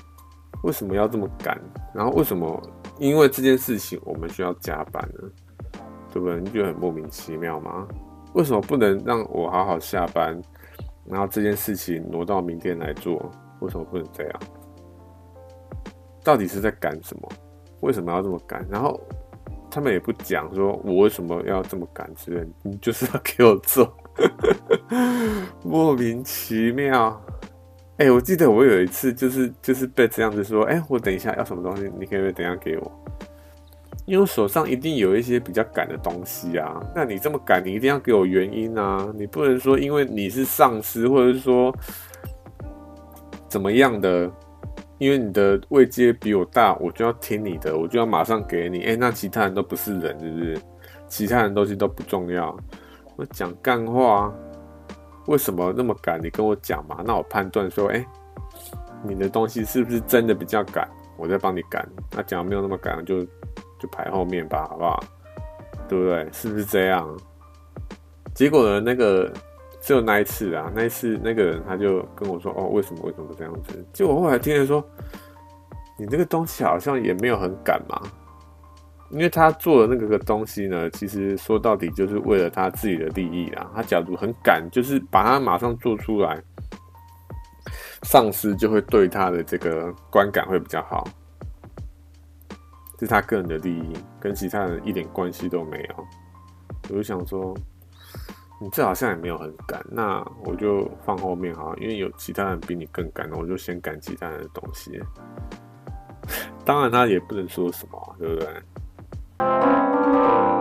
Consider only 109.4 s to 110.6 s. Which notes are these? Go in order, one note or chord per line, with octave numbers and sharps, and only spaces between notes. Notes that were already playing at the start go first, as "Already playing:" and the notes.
Already playing: C3 F3 G#3 C4
B3 C#4
D4
C#4
C4 D4
A#2 G3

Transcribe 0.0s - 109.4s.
为什么要这么赶？然后为什么因为这件事情我们需要加班呢？对不对？你觉得很莫名其妙吗？为什么不能让我好好下班？然后这件事情挪到明天来做，为什么不能这样？到底是在赶什么？为什么要这么赶？然后他们也不讲说我为什么要这么赶之类，你就是要给我做，莫名其妙。哎、我记得我有一次就是就是被这样子说，哎、我等一下要什么东西，你可以等一下给我。因为手上一定有一些比较赶的东西啊，那你这么赶，你一定要给我原因啊，你不能说因为你是上司，或者是说怎么样的，因为你的位阶比我大，我就要听你的，我就要马上给你。哎、那其他人都不是人，是不是？其他人东西都不重要。我讲干话，为什么那么赶？你跟我讲嘛，那我判断说，哎、你的东西是不是真的比较赶？我再帮你赶。那讲没有那么赶，就。排后面吧，好不好？对不对？是不是这样？结果呢？那个只有那一次啊，那一次那个人他就跟我说：“哦，为什么？为什么这样子？”结果后来听人说：“你那个东西好像也没有很赶嘛，因为他做的那个个东西呢，其实说到底就是为了他自己的利益啊。他假如很赶，就是把它马上做出来，上司就会对他的这个观感会比较好。”这是他个人的利益，跟其他人一点关系都没有。我就想说，你这好像也没有很赶，那我就放后面哈，因为有其他人比你更赶，那我就先赶其他人的东西。当然，他也不能说什么，对不对？